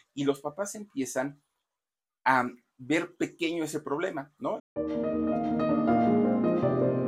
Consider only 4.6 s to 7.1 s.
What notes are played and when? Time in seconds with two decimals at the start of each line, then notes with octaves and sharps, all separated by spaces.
4.76 D#2 D5
4.95 A#3
5.04 D#5
5.13 D#2
5.27 D#5
5.32 D#3 F5
5.51 A#3
5.59 D#5
5.69 D4
5.87 A#2 F5
6.07 G#3
6.25 C4
6.43 F3 D#5
6.62 C3 D5
6.81 A#3 C5